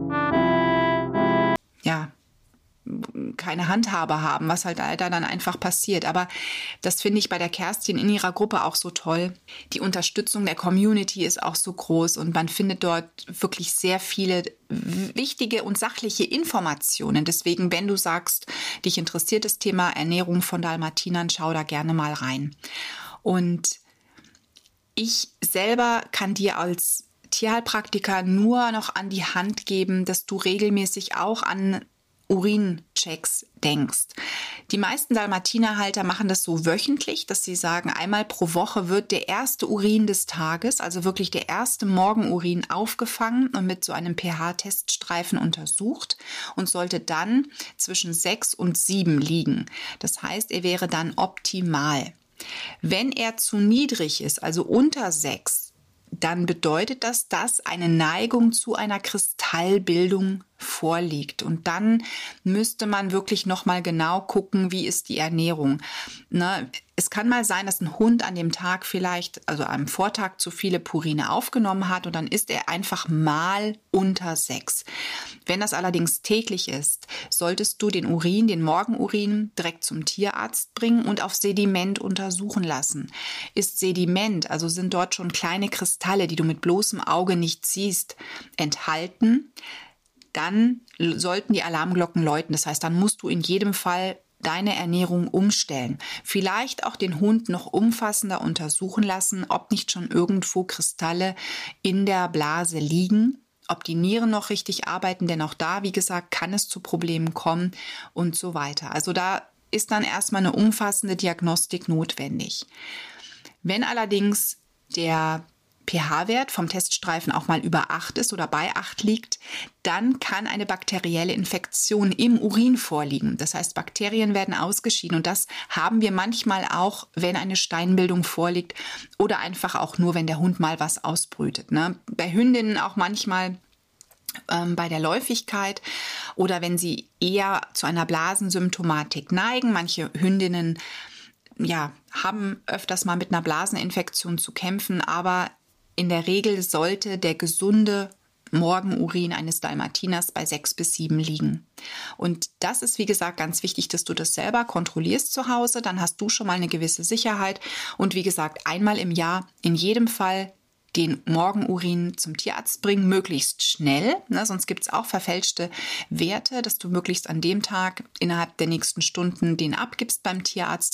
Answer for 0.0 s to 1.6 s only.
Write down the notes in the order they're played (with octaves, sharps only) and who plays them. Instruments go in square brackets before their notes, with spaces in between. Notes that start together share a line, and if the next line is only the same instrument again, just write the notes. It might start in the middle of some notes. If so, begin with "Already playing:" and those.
Already playing: [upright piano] F#2 C#3 E3
[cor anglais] D4
[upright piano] C2 C3 F3 [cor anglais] E4
[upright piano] C3 F3 G#3 [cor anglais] E4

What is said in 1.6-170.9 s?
ja, keine Handhabe haben, was halt da dann einfach passiert. Aber das finde ich bei der Kerstin in ihrer Gruppe auch so toll. Die Unterstützung der Community ist auch so groß und man findet dort wirklich sehr viele wichtige und sachliche Informationen. Deswegen, wenn du sagst, dich interessiert das Thema Ernährung von Dalmatinern, schau da gerne mal rein. Und ich selber kann dir als Tierheilpraktiker nur noch an die Hand geben, dass du regelmäßig auch an Urinchecks denkst. Die meisten Dalmatinerhalter machen das so wöchentlich, dass sie sagen, einmal pro Woche wird der erste Urin des Tages, also wirklich der erste Morgenurin aufgefangen und mit so einem pH-Teststreifen untersucht und sollte dann zwischen sechs und sieben liegen. Das heißt, er wäre dann optimal. Wenn er zu niedrig ist, also unter sechs, dann bedeutet das, dass eine Neigung zu einer Kristallbildung vorliegt. Und dann müsste man wirklich nochmal genau gucken, wie ist die Ernährung. Ne? Es kann mal sein, dass ein Hund an dem Tag vielleicht, also am Vortag zu viele Purine aufgenommen hat und dann ist er einfach mal unter sechs. Wenn das allerdings täglich ist, solltest du den Urin, den Morgenurin direkt zum Tierarzt bringen und auf Sediment untersuchen lassen. Ist Sediment, also sind dort schon kleine Kristalle, die du mit bloßem Auge nicht siehst, enthalten, dann sollten die Alarmglocken läuten. Das heißt, dann musst du in jedem Fall deine Ernährung umstellen. Vielleicht auch den Hund noch umfassender untersuchen lassen, ob nicht schon irgendwo Kristalle in der Blase liegen, ob die Nieren noch richtig arbeiten, denn auch da, wie gesagt, kann es zu Problemen kommen und so weiter. Also da ist dann erstmal eine umfassende Diagnostik notwendig. Wenn allerdings der pH-Wert vom Teststreifen auch mal über 8 ist oder bei 8 liegt, dann kann eine bakterielle Infektion im Urin vorliegen. Das heißt, Bakterien werden ausgeschieden und das haben wir manchmal auch, wenn eine Steinbildung vorliegt oder einfach auch nur, wenn der Hund mal was ausbrütet. Ne? Bei Hündinnen auch manchmal ähm, bei der Läufigkeit oder wenn sie eher zu einer Blasensymptomatik neigen. Manche Hündinnen ja, haben öfters mal mit einer Blaseninfektion zu kämpfen, aber in der Regel sollte der gesunde Morgenurin eines Dalmatiners bei sechs bis sieben liegen. Und das ist, wie gesagt, ganz wichtig, dass du das selber kontrollierst zu Hause. Dann hast du schon mal eine gewisse Sicherheit. Und wie gesagt, einmal im Jahr in jedem Fall den Morgenurin zum Tierarzt bringen, möglichst schnell. Ne, sonst gibt es auch verfälschte Werte, dass du möglichst an dem Tag innerhalb der nächsten Stunden den abgibst beim Tierarzt,